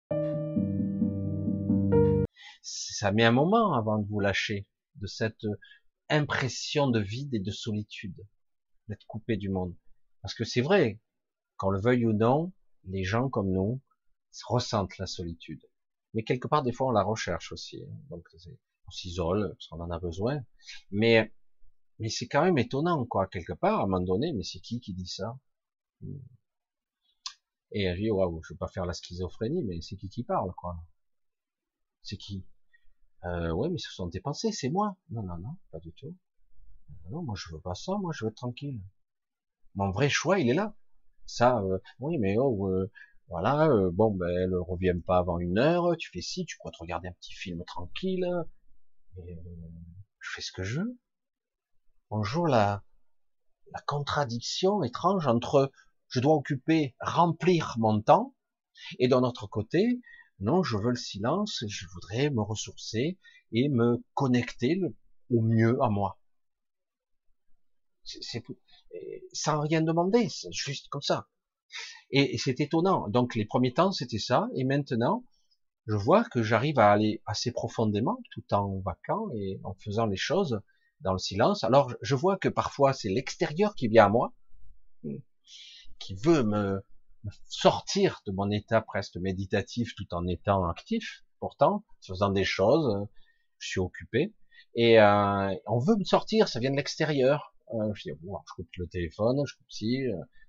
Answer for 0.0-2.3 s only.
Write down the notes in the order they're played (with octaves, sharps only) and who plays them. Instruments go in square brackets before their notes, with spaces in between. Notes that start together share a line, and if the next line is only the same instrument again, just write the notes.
[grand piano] D#3 D5
D#3
G2
G2
G2
D#3
G2
G2
D2 A#4